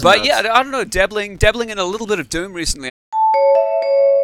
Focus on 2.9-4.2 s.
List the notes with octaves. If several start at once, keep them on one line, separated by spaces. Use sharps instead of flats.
A5
C#5
E5
C#5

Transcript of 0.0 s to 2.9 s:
But nuts. yeah, I I don't know, dabbling, dabbling in a little bit of Doom recently.